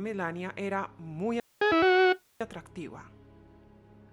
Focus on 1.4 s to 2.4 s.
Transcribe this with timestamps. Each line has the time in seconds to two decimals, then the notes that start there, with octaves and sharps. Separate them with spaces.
1.61 G#4
1.72 E4
1.82 F#4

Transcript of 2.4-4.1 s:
atractiva.